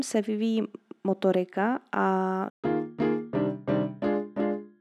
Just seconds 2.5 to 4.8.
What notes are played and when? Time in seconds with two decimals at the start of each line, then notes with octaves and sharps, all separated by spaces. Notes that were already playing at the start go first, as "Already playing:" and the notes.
2.64 D#3 A#3 F4 G#4
2.98 D#3 A#3 F4 G#4
3.33 C3 D#3 G3 D4
3.68 C3 D#3 G3 D4
4.02 G#3 D4 F4 G#4
4.36 G#3 D4 F4 G#4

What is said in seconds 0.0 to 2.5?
se vyvíjí motorika a